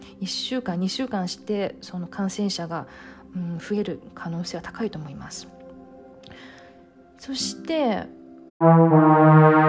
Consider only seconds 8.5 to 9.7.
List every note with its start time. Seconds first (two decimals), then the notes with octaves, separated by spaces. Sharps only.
8.60 E3
8.90 D#3
9.21 D#3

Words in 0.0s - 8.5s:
1週間2週間してその感染者が、うん、増える可能性は高いと思います。そして